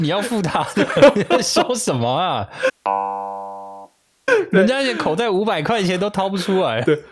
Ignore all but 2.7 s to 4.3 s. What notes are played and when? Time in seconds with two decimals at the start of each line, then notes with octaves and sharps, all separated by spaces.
2.86 G2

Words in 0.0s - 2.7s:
你要付他？你在说什么啊？